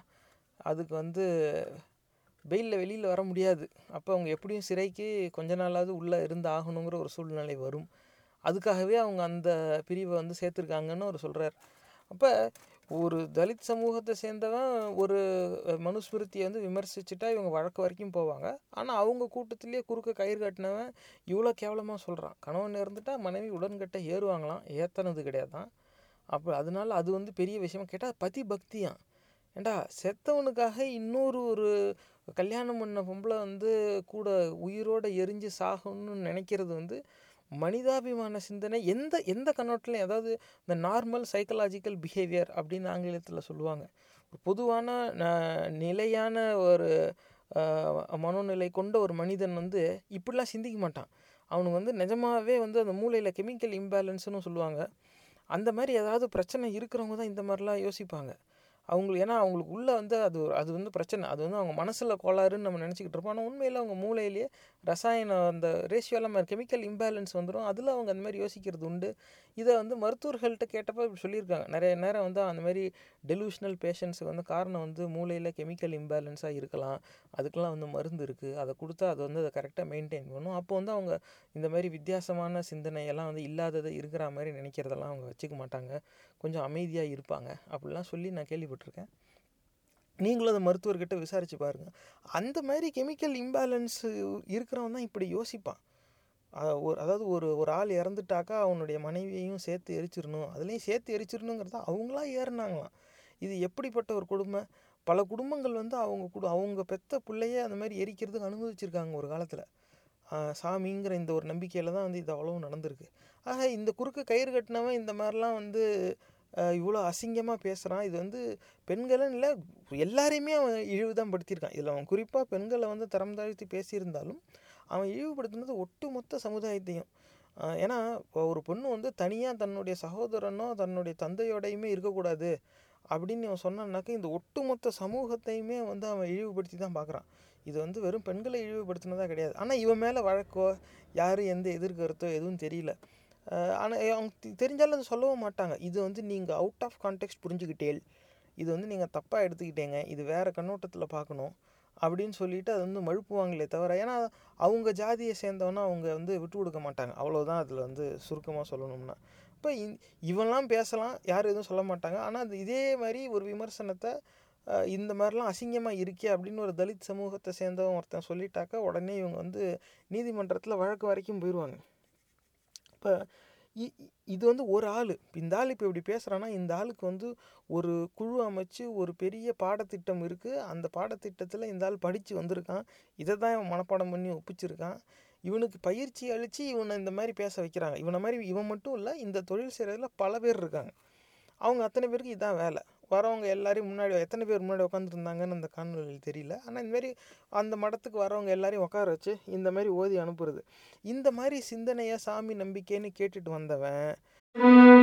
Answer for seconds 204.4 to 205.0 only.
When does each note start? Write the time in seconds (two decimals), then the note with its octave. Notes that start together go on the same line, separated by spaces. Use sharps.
204.58 B3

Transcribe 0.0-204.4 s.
அதுக்கு வந்து பெயிலில் வெளியில் வர முடியாது. அப்போ அவங்க எப்படியும் சிறைக்கு கொஞ்ச நாளாவது உள்ளே இருந்து ஆகணுங்கிற ஒரு சூழ்நிலை வரும். அதுக்காகவே அவங்க அந்த பிரிவை வந்து சேர்த்துருக்காங்கன்னு அவர் சொல்கிறார் அப்போ ஒரு தலித் சமூகத்தை சேர்ந்தவன் ஒரு அஹ், மனுஸ்மிருதியை வந்து விமர்சிச்சுட்டா இவங்க வழக்கு வரைக்கும் போவாங்க. ஆனால் அவங்க கூட்டத்திலேயே குறுக்க கயிறு கட்டினவன் இவ்வளோ கேவலமாக சொல்கிறான் கணவன் இருந்துட்டா மனைவி உடன்கட்ட ஏறுவாங்களாம். ஏத்தனது கிடையாதான். அப்போ அதனால அது வந்து பெரிய விஷயம் கேட்டால் பதி பக்தியாக ஏண்டா செத்தவனுக்காக இன்னொரு ஒரு கல்யாணம் பண்ண பொம்பளை வந்து கூட உயிரோடு எரிஞ்சு சாகணும்னு நினைக்கிறது வந்து மனிதாபிமான சிந்தனை எந்த எந்த கண்ணோட்டிலையும் அதாவது இந்த நார்மல் சைக்கலாஜிக்கல் பிஹேவியர் அப்படின்னு ஆங்கிலத்தில் சொல்லுவாங்க. ஒரு பொதுவான நிலையான ஒரு மனோநிலை கொண்ட ஒரு மனிதன் வந்து இப்படிலாம் சிந்திக்க மாட்டான். அவனுக்கு வந்து நிஜமாகவே வந்து அந்த மூளையில் கெமிக்கல் இம்பேலன்ஸ்னு சொல்லுவாங்க. அந்த மாதிரி ஏதாவது பிரச்சனை இருக்கிறவங்க தான் இந்த மாதிரிலாம் யோசிப்பாங்க. அவங்களுக்கு ஏன்னா அவங்களுக்கு உள்ளே வந்து அது அது வந்து பிரச்சனை. அது வந்து அவங்க மனசில் கோளாறுன்னு நம்ம நினச்சிக்கிட்டு இருப்போம். ஆனால் உண்மையில் அவங்க மூளையிலேயே ரசாயன அந்த ரேஷியோலாம் கெமிக்கல் இம்பேலன்ஸ் வந்துடும் அதில் அவங்க அந்த மாதிரி யோசிக்கிறது உண்டு. இதை வந்து மருத்துவர்கள்ட்ட கேட்டப்போ இப்படி சொல்லியிருக்காங்க. நிறைய நேரம் வந்து அந்த மாதிரி டெலூஷனல் பேஷண்ட்ஸுக்கு வந்து காரணம் வந்து மூளையில் கெமிக்கல் இம்பேலன்ஸாக இருக்கலாம். அதுக்கெல்லாம் வந்து மருந்து இருக்குது அதை கொடுத்தா அது வந்து அதை கரெக்டாக மெயின்டைன் பண்ணும். அப்போ வந்து அவங்க இந்த மாதிரி வித்தியாசமான சிந்தனையெல்லாம் வந்து இல்லாததை இருக்கிற மாதிரி நினைக்கிறதெல்லாம் அவங்க வச்சுக்க மாட்டாங்க. கொஞ்சம் அமைதியாக இருப்பாங்க அப்படிலாம் சொல்லி நான் கேள்விப்பட்டிருக்கேன். நீங்களும் அந்த மருத்துவர்கிட்ட விசாரித்து பாருங்கள் அந்த மாதிரி கெமிக்கல் இம்பேலன்ஸு இருக்கிறவன் தான் இப்படி யோசிப்பான். ஒரு அதாவது ஒரு ஒரு ஆள் இறந்துட்டாக்கா அவனுடைய மனைவியையும் சேர்த்து எரிச்சிடணும். அதுலேயும் சேர்த்து எரிச்சிடணுங்கிறத அவங்களா ஏறினாங்களாம். இது எப்படிப்பட்ட ஒரு குடும்பம்? பல குடும்பங்கள் வந்து அவங்க குடு அவங்க பெத்த பிள்ளையே அந்த மாதிரி எரிக்கிறதுக்கு அனுமதிச்சிருக்காங்க ஒரு காலத்தில். சாமிங்கிற இந்த ஒரு நம்பிக்கையில் தான் வந்து இது அவ்வளவும் நடந்திருக்கு. ஆக இந்த குறுக்கு கயிறு கட்டினவன் இந்த மாதிரிலாம் வந்து இவ்வளோ அசிங்கமாக பேசுகிறான் இது வந்து பெண்களும் இல்லை எல்லாரையுமே அவன் இழிவு தான் படுத்தியிருக்கான். இதில் அவன் குறிப்பாக பெண்களை வந்து தரம் தாழ்த்தி பேசியிருந்தாலும் அவன் இழிவுபடுத்தினது ஒட்டுமொத்த சமுதாயத்தையும். ஏன்னா இப்போ ஒரு பொண்ணு வந்து தனியாக தன்னுடைய சகோதரனோ தன்னுடைய தந்தையோடையுமே இருக்கக்கூடாது அப்படின்னு அவன் சொன்னான்னாக்கா இந்த ஒட்டுமொத்த சமூகத்தையுமே வந்து அவன் இழிவுபடுத்தி தான் பார்க்குறான் இது வந்து வெறும் பெண்களை இழிவுபடுத்தினதாக கிடையாது. ஆனால் இவன் மேலே வழக்கோ யார் எந்த எதிர்கருத்தோ எதுவும் தெரியல. ஆனால் அவங்க தெரிஞ்சாலும் அதை சொல்லவும் மாட்டாங்க. இது வந்து நீங்கள் அவுட் ஆஃப் கான்டெக்ட் புரிஞ்சுக்கிட்டேல் இது வந்து நீங்கள் தப்பாக எடுத்துக்கிட்டேங்க இது வேறு கண்ணோட்டத்தில் பார்க்கணும் அப்படின்னு சொல்லிட்டு அது வந்து மழுப்புவாங்களே தவிர ஏன்னா அவங்க ஜாதியை சேர்ந்தவொன்னே அவங்க வந்து விட்டு கொடுக்க மாட்டாங்க. அவ்வளோதான் அதில் வந்து சுருக்கமாக சொல்லணும்னா. இப்போ இவன்லாம் பேசலாம் யாரும் எதுவும் சொல்ல மாட்டாங்க. ஆனால் அது இதே மாதிரி ஒரு விமர்சனத்தை இந்த மாதிரிலாம் அசிங்கமாக இருக்கே அப்படின்னு ஒரு தலித் சமூகத்தை சேர்ந்தவன் ஒருத்தன் சொல்லிட்டாக்கா உடனே இவங்க வந்து நீதிமன்றத்தில் வழக்கு வரைக்கும் போயிடுவாங்க இப்போ இது வந்து ஒரு ஆள். இந்த ஆள் இப்போ இப்படி பேசுகிறான்னா இந்த ஆளுக்கு வந்து ஒரு குழு அமைச்சு ஒரு பெரிய பாடத்திட்டம் இருக்குது அந்த பாடத்திட்டத்தில் இந்த ஆள் படித்து வந்திருக்கான். இதை தான் இவன் மனப்பாடம் பண்ணி ஒப்பிச்சிருக்கான். இவனுக்கு பயிற்சி அளித்து இவனை இந்த மாதிரி பேச வைக்கிறாங்க. இவனை மாதிரி இவன் மட்டும் இல்லை இந்த தொழில் செய்கிறதுல பல பேர் இருக்காங்க. அவங்க அத்தனை பேருக்கு இதுதான் வேலை. வரவங்க எல்லாரையும் முன்னாடி எத்தனை பேர் முன்னாடி உட்காந்துருந்தாங்கன்னு அந்த காணொலியில் தெரியல. ஆனால் இந்தமாரி அந்த மடத்துக்கு வரவங்க எல்லாரையும் உட்கார வச்சு இந்த மாதிரி ஓதி அனுப்புறது. இந்த மாதிரி சிந்தனையை சாமி நம்பிக்கைன்னு கேட்டுட்டு வந்தவன்